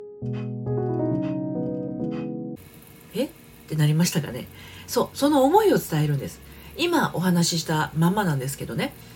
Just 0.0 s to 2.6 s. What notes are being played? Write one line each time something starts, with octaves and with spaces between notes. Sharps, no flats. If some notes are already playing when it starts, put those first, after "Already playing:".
Already playing: G#4
B2 G#3
B2 G#3 G#4
F#4
E4
D#4
C#3 F#3
C#3 F#3 B3
B3
B3
C#3 E3 G#3 B3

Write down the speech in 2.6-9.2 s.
え？ってなりましたかね。そうその思いを伝えるんです。今お話ししたまんまなんですけどね。